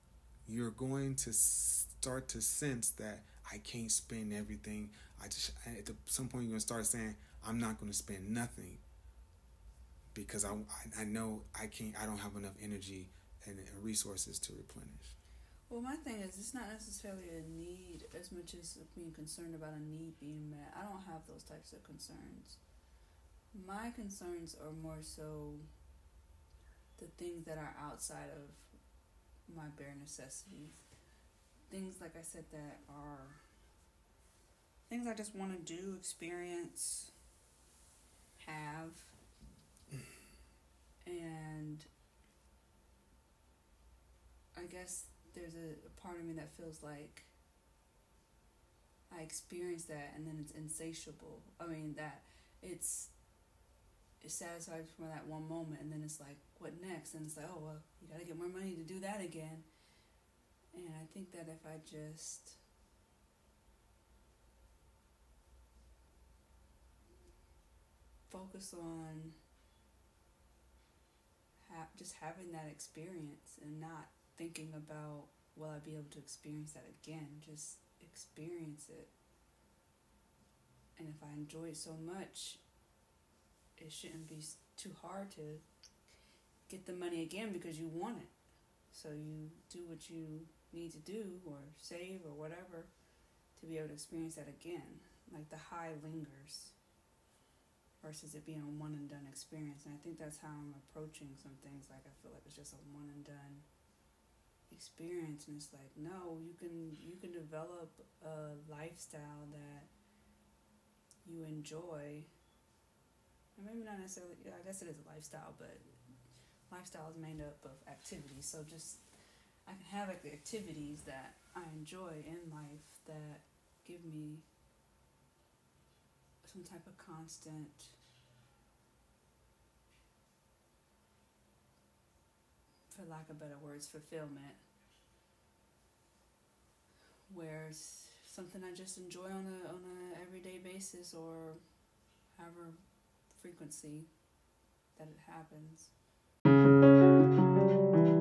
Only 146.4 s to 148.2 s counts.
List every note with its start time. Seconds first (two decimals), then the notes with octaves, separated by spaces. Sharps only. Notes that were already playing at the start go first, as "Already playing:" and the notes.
146.45 C#3
146.65 C#3
146.82 C#4
147.01 F#4
147.20 C#3
147.38 F#3
147.56 G3
147.75 G3
147.93 E3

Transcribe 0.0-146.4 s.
you're going to start to sense that I can't spend everything. I just at some point you're gonna start saying I'm not gonna spend nothing because I I know I can't I don't have enough energy and resources to replenish. Well, my thing is, it's not necessarily a need as much as being concerned about a need being met. I don't have those types of concerns. My concerns are more so the things that are outside of my bare necessities. Things like I said that are things I just want to do, experience, have, and I guess there's a, a part of me that feels like I experience that and then it's insatiable. I mean that it's it's satisfied for that one moment and then it's like what next? And it's like oh well you got to get more money to do that again. And i think that if i just focus on ha- just having that experience and not thinking about will i be able to experience that again? Just experience it. And if i enjoy it so much it shouldn't be too hard to get the money again because you want it. So you do what you need to do or save or whatever to be able to experience that again. Like the high lingers versus it being a one and done experience. And I think that's how I'm approaching some things. Like I feel like it's just a one and done experience and it's like no you can you can develop a lifestyle that you enjoy maybe not necessarily. I guess it is a lifestyle, but lifestyle is made up of activities. So just I can have like the activities that I enjoy in life that give me some type of constant for lack of better words fulfillment whereas something I just enjoy on a on a everyday basis or however frequency that it happens